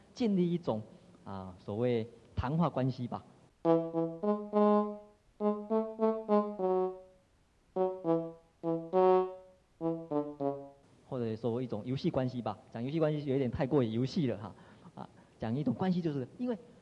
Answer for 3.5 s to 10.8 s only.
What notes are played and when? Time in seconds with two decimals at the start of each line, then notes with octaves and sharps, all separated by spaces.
3.65 E3
3.94 E3
4.23 G#3
4.53 G#3
5.41 G#3
5.70 A3
6.00 A3
6.29 G#3
6.59 F#3
7.76 F#3
8.05 E3
8.64 E3
8.94 F#3
9.81 E3
10.11 D3
10.40 C#3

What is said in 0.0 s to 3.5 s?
建立一种啊，所谓谈话关系吧，